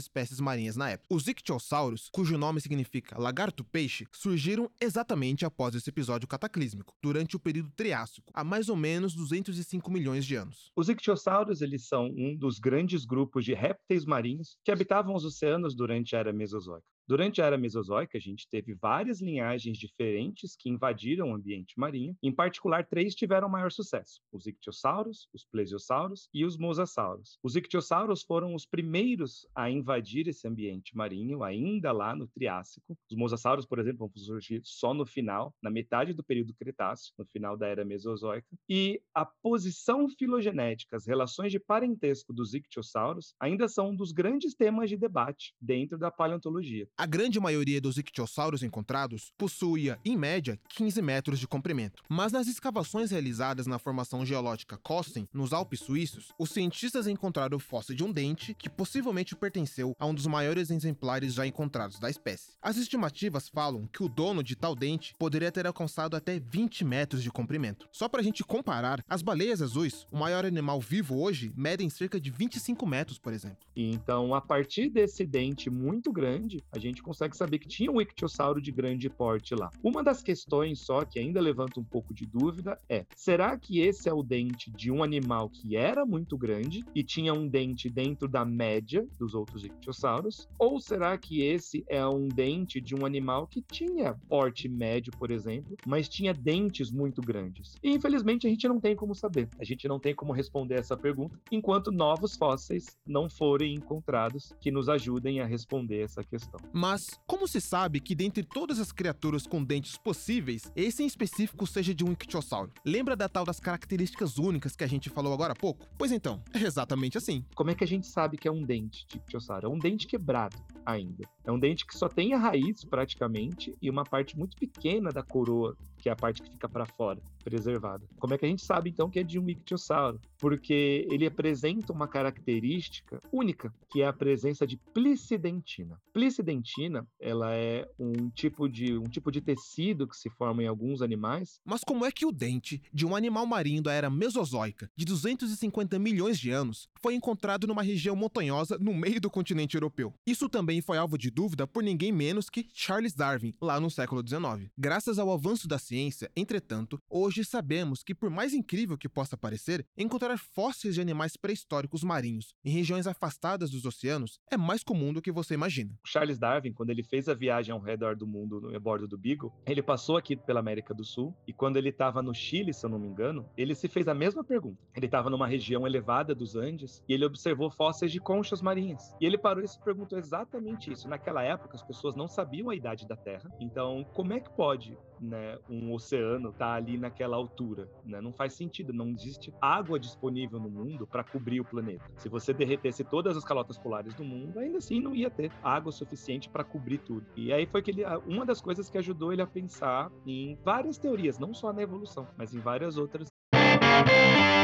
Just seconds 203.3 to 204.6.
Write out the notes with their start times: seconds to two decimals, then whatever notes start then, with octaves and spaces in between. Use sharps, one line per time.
203.53 C2 D4
203.82 C#3 A#3
204.06 C2 C5
204.35 G3 D4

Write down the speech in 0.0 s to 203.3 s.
espécies marinhas na época. Os ictiossauros, cujo nome significa lagarto-peixe, surgiram exatamente após esse episódio cataclísmico, durante o período Triássico, há mais ou menos 205 milhões de anos. Os ictiossauros eles são um dos grandes grupos de répteis marinhos que habitavam os oceanos durante a era Mesozoica. Durante a era Mesozoica, a gente teve várias linhagens diferentes que invadiram o ambiente marinho. Em particular, três tiveram maior sucesso: os ictiossauros, os plesiosauros e os mosassauros. Os ictiossauros foram os primeiros a invadir esse ambiente marinho, ainda lá no Triássico. Os mosassauros, por exemplo, vão surgir só no final, na metade do período Cretáceo, no final da era Mesozoica. E a posição filogenética, as relações de parentesco dos ictiossauros, ainda são um dos grandes temas de debate dentro da paleontologia. A grande maioria dos ictiossauros encontrados possuía, em média, 15 metros de comprimento. Mas nas escavações realizadas na formação geológica Kosten, nos Alpes suíços, os cientistas encontraram o fóssil de um dente que possivelmente pertenceu a um dos maiores exemplares já encontrados da espécie. As estimativas falam que o dono de tal dente poderia ter alcançado até 20 metros de comprimento. Só para a gente comparar, as baleias azuis, o maior animal vivo hoje, medem cerca de 25 metros, por exemplo. Então, a partir desse dente muito grande, a gente gente consegue saber que tinha um ictiosauro de grande porte lá. Uma das questões só que ainda levanta um pouco de dúvida é: será que esse é o dente de um animal que era muito grande e tinha um dente dentro da média dos outros ictiosauros? Ou será que esse é um dente de um animal que tinha porte médio, por exemplo, mas tinha dentes muito grandes? E infelizmente a gente não tem como saber. A gente não tem como responder essa pergunta enquanto novos fósseis não forem encontrados que nos ajudem a responder essa questão. Mas como se sabe que dentre todas as criaturas com dentes possíveis, esse em específico seja de um ictiossauro? Lembra da tal das características únicas que a gente falou agora há pouco? Pois então, é exatamente assim. Como é que a gente sabe que é um dente de ictiosauro? É um dente quebrado ainda. É um dente que só tem a raiz praticamente e uma parte muito pequena da coroa, que é a parte que fica para fora, preservada. Como é que a gente sabe então que é de um ictiosauro? Porque ele apresenta uma característica única, que é a presença de plicidentina. Plicidentina, ela é um tipo de um tipo de tecido que se forma em alguns animais. Mas como é que o dente de um animal marinho da era Mesozoica, de 250 milhões de anos, foi encontrado numa região montanhosa no meio do continente europeu? Isso também foi alvo de dúvida por ninguém menos que Charles Darwin, lá no século XIX. Graças ao avanço da ciência, entretanto, hoje sabemos que, por mais incrível que possa parecer, encontrar fósseis de animais pré-históricos marinhos em regiões afastadas dos oceanos é mais comum do que você imagina. Charles Darwin, quando ele fez a viagem ao redor do mundo no bordo do Beagle, ele passou aqui pela América do Sul e quando ele estava no Chile, se eu não me engano, ele se fez a mesma pergunta. Ele estava numa região elevada dos Andes e ele observou fósseis de conchas marinhas. E ele parou e se perguntou exatamente isso. Naquela época, as pessoas não sabiam a idade da Terra. Então, como é que pode né, um oceano tá ali naquela altura? Né? Não faz sentido. Não existe água disponível no mundo para cobrir o planeta. Se você derretesse todas as calotas polares do mundo, ainda assim não ia ter água suficiente para cobrir tudo. E aí foi que ele, uma das coisas que ajudou ele a pensar em várias teorias, não só na evolução, mas em várias outras